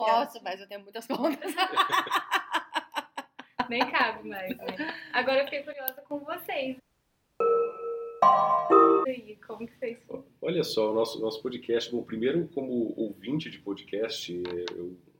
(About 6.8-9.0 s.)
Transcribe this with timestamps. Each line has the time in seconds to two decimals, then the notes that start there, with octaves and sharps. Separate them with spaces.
7.40 A#4
8.22 D#5 F5 G5 B5 C6 D6
8.70 E4 G4 A#4 D#6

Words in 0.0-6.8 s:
posso, mas eu tenho muitas contas. Nem cabe mais, né? Agora eu fiquei curiosa com vocês